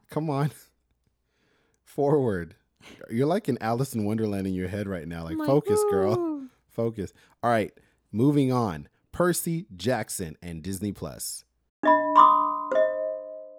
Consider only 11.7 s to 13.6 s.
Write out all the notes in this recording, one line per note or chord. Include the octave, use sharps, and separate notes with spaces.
D4 D#5 B5
B5 C6 D6 D#6
C5 D#5